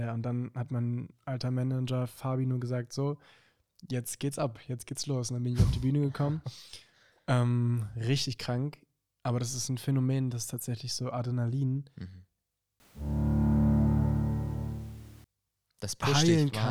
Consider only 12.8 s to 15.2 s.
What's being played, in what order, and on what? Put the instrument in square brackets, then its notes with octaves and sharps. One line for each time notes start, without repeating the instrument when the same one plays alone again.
[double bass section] D2 A2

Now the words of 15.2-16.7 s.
Das heilen kann.